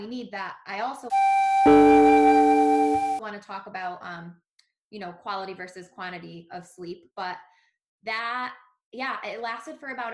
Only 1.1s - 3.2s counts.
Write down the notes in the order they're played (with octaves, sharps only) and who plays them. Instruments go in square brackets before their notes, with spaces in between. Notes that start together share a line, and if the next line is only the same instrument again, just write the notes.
[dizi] G5
[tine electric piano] D4 A4